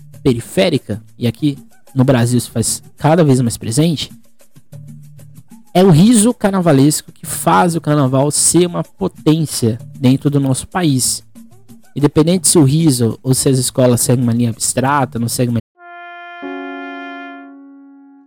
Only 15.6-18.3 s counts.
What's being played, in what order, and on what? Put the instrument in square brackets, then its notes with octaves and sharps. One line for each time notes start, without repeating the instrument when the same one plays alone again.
[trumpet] F4
[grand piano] C#4 F#4